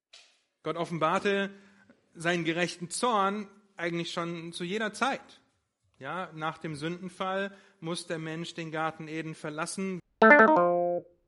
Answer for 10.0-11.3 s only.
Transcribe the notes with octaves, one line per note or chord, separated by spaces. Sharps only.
A3
D4
A3
D#4
F3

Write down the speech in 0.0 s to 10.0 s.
Gott offenbarte seinen gerechten Zorn eigentlich schon zu jeder Zeit. Ja, nach dem Sündenfall muss der Mensch den Garten Eden verlassen.